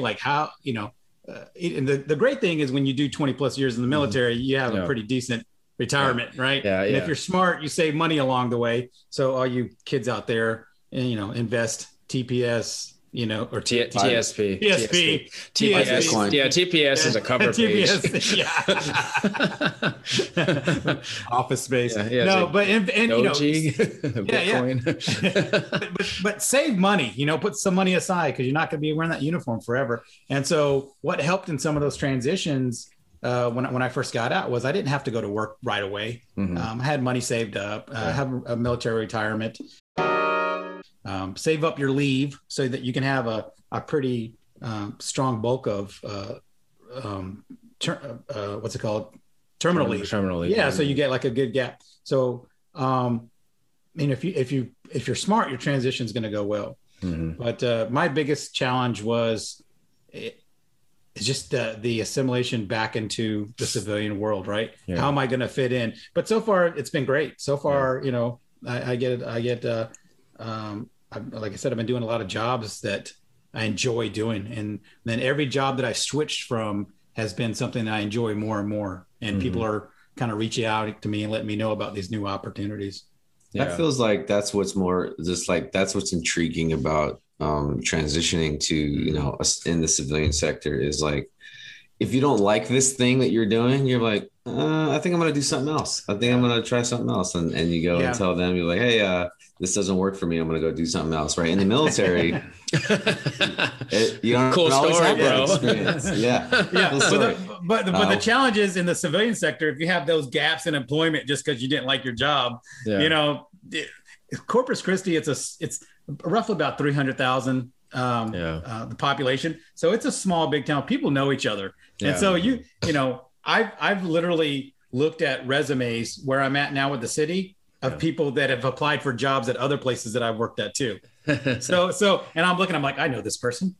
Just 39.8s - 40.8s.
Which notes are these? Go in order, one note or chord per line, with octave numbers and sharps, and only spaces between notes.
F#3 D4 G4 A#4 C#5 D#5